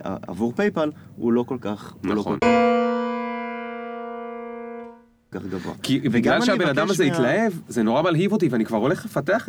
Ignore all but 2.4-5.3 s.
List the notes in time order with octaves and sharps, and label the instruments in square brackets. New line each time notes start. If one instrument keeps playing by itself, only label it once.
[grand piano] A#3 B4 D#7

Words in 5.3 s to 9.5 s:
כל כך גבוה. כי בגלל שהבן אדם הזה מה- התלהב, זה נורא מלהיב אותי ואני כבר הולך לפתח